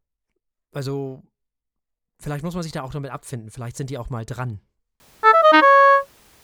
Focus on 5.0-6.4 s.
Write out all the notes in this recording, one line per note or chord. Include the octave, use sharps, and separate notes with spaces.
A4
E5
D#5
D#4
C#5